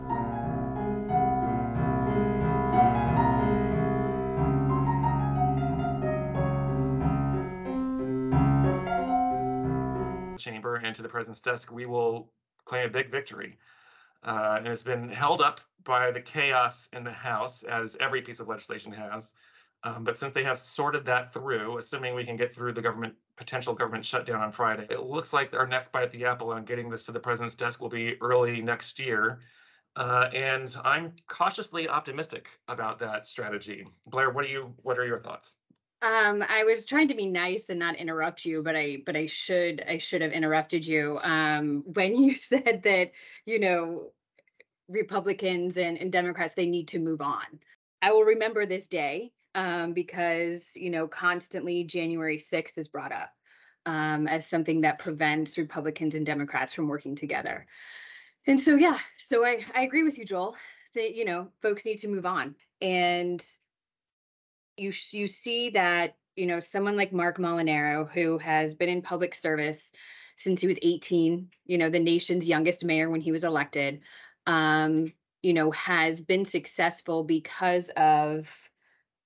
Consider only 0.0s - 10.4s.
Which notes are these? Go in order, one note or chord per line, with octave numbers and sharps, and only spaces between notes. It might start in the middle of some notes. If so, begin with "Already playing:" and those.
Already playing: C2
A#2 A#5
G#5
C2
G#3 G#5
C2 F#5
A#2
C2
G#3
C2
A#2 F#5
G#5
C2
A#5
G#3
C2
C3
C#2
F#3 C6
A#5
C#2 A#5
G#5
C3 F#5
F5
C#2
F5
F#3 D#5
C#2 C#5
C3
C#2
F#3
C4
C3
C#2
F#3 C#5
F5
C4
F#5
C3
C2
F#3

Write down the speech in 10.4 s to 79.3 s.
chamber and to the president's desk, we will claim a big victory. Uh, and it's been held up by the chaos in the House, as every piece of legislation has. Um, but since they have sorted that through, assuming we can get through the government potential government shutdown on Friday, it looks like our next bite at the apple on getting this to the president's desk will be early next year. Uh, and I'm cautiously optimistic about that strategy. Blaire, what are you? What are your thoughts? Um, I was trying to be nice and not interrupt you, but I but I should I should have interrupted you um, when you said that you know Republicans and, and Democrats they need to move on. I will remember this day um, because you know constantly January 6th is brought up um, as something that prevents Republicans and Democrats from working together. And so yeah, so I, I agree with you, Joel, that you know folks need to move on. And you you see that you know someone like Marc Molinaro, who has been in public service since he was 18, you know, the nation's youngest mayor when he was elected, um, you know, has been successful because of